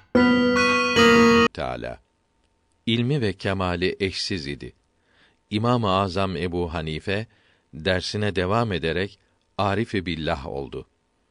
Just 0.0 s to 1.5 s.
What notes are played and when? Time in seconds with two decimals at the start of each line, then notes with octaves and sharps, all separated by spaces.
0.15 B3 F6 B6 F7
0.56 C#6 F#6 B6 D#7
0.96 A#3 D#6 A#6 D#7 F#7
1.16 A#3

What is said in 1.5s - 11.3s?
Teala. İlmi ve kemali eşsiz idi. İmam-ı Azam Ebu Hanife dersine devam ederek arif billah oldu.